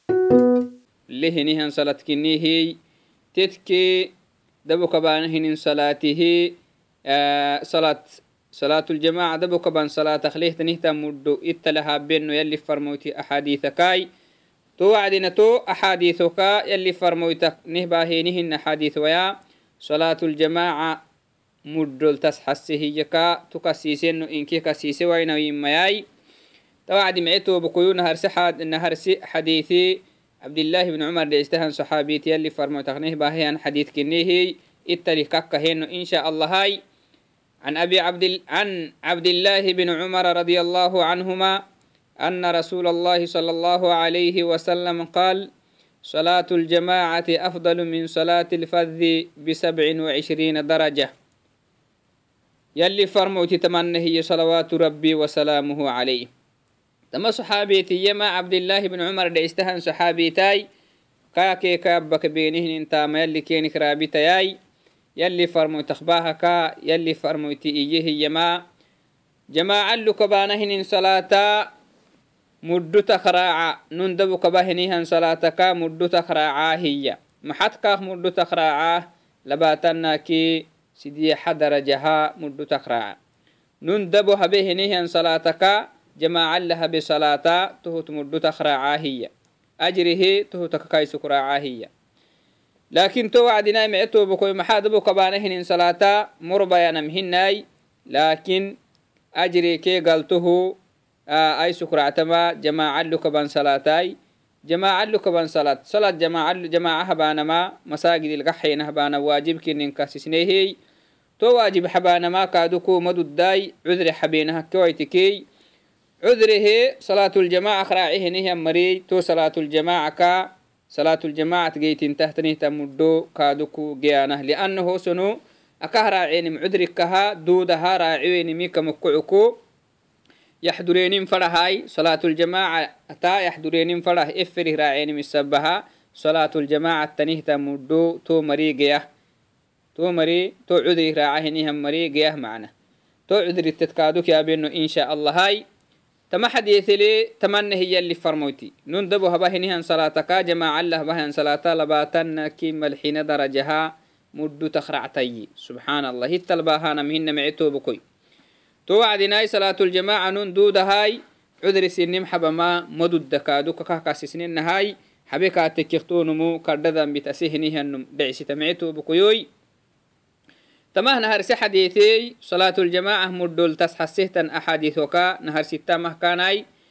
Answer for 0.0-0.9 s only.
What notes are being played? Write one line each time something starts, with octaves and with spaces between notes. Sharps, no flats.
F#4
B3